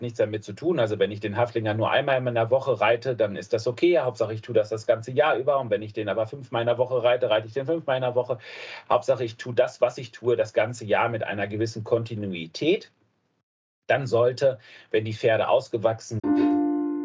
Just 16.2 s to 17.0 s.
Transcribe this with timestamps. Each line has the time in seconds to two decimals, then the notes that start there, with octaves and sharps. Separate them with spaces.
16.23 D4 F4
16.37 D4 F4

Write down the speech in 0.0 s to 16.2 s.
nichts damit zu tun. Also wenn ich den Haflinger nur einmal in einer Woche reite, dann ist das okay. Hauptsache ich tue das das ganze Jahr über und wenn ich den aber fünfmal in der Woche reite, reite ich den fünfmal in der Woche. Hauptsache ich tue das, was ich tue, das ganze Jahr mit einer gewissen Kontinuität. Dann sollte, wenn die Pferde ausgewachsen